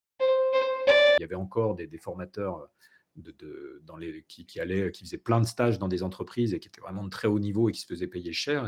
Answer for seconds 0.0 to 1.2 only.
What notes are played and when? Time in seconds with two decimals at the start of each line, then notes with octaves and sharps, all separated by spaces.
0.20 C5
0.53 C5
0.87 D5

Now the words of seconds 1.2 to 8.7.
y avait encore des, formateurs euh, qui, qui, allaient, qui faisaient plein de stages dans des entreprises et qui étaient vraiment de très haut niveau et qui se faisaient payer cher.